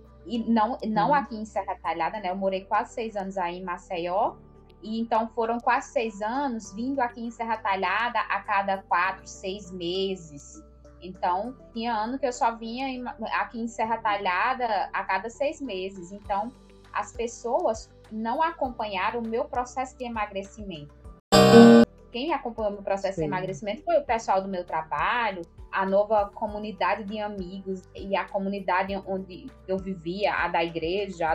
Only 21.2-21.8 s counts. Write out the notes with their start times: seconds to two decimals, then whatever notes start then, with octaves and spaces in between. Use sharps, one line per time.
21.32 C2 D#4 G4
21.52 A#2